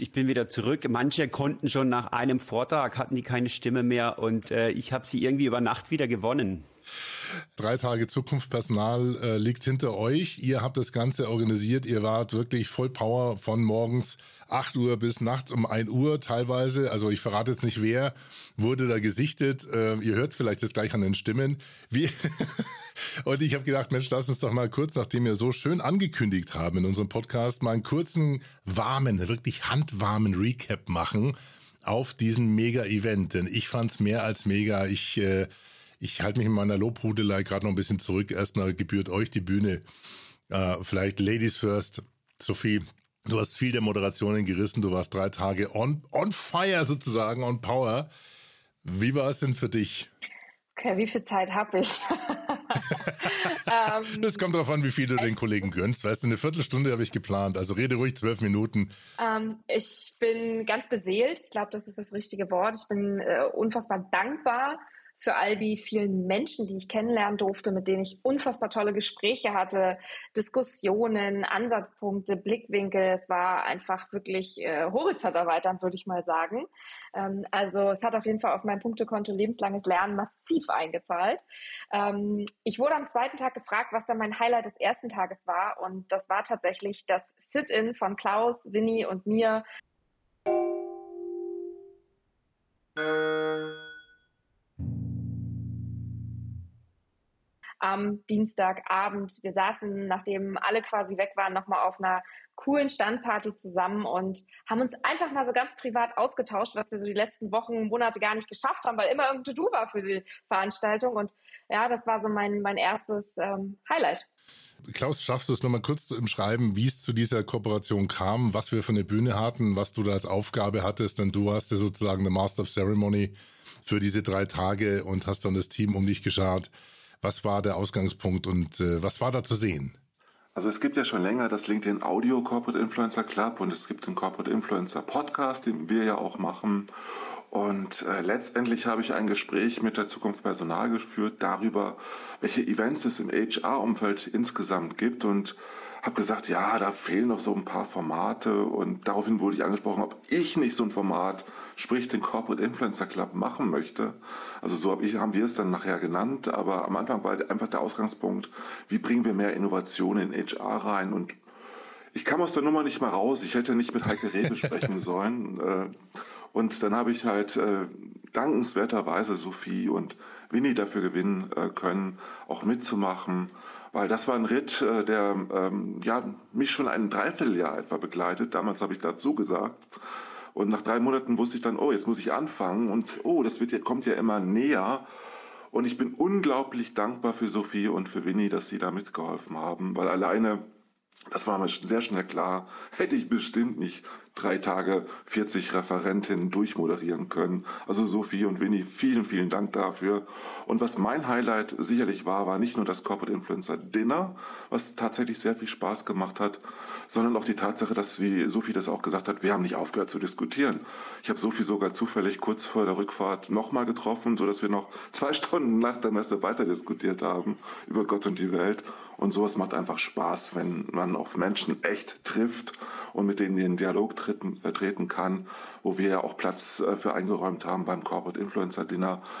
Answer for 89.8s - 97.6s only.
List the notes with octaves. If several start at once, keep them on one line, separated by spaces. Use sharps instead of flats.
F4 G4 D#5 F#5
D#3 F#6
F2 A#2 C#3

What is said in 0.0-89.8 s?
Ich bin wieder zurück. Manche konnten schon nach einem Vortrag, hatten die keine Stimme mehr und äh, ich habe sie irgendwie über Nacht wieder gewonnen. Drei Tage Zukunftspersonal äh, liegt hinter euch. Ihr habt das Ganze organisiert. Ihr wart wirklich voll Power von morgens 8 Uhr bis nachts um 1 Uhr teilweise. Also ich verrate jetzt nicht wer, wurde da gesichtet. Äh, ihr hört vielleicht das gleich an den Stimmen. Wie Und ich habe gedacht, Mensch, lass uns doch mal kurz, nachdem wir so schön angekündigt haben in unserem Podcast, mal einen kurzen, warmen, wirklich handwarmen Recap machen auf diesen Mega-Event. Denn ich fand's mehr als mega. Ich äh, ich halte mich in meiner Lobhudelei gerade noch ein bisschen zurück. Erstmal gebührt euch die Bühne. Äh, vielleicht Ladies first. Sophie, du hast viel der Moderationen gerissen. Du warst drei Tage on, on fire sozusagen, on power. Wie war es denn für dich? Okay, wie viel Zeit habe ich? Das kommt darauf an, wie viel du den Kollegen gönnst. Weißt du, eine Viertelstunde habe ich geplant. Also rede ruhig zwölf Minuten. Ähm, ich bin ganz beseelt. Ich glaube, das ist das richtige Wort. Ich bin äh, unfassbar dankbar für all die vielen Menschen, die ich kennenlernen durfte, mit denen ich unfassbar tolle Gespräche hatte, Diskussionen, Ansatzpunkte, Blickwinkel. Es war einfach wirklich äh, horizonterweiternd, würde ich mal sagen. Ähm, also es hat auf jeden Fall auf mein Punktekonto lebenslanges Lernen massiv eingezahlt. Ähm, ich wurde am zweiten Tag gefragt, was da mein Highlight des ersten Tages war. Und das war tatsächlich das Sit-in von Klaus, Winnie und mir